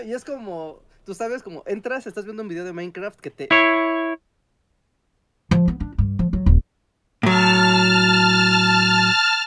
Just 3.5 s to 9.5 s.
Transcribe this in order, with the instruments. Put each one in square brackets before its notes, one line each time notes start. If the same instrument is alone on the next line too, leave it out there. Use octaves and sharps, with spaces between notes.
[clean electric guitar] E4 C#5
[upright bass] F3
B3
D4
G2
F3
F#3
D#1
[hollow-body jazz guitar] A2 F#3 [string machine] A5 F6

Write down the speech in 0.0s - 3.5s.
Y es como, tú sabes, como entras, estás viendo un video de Minecraft que te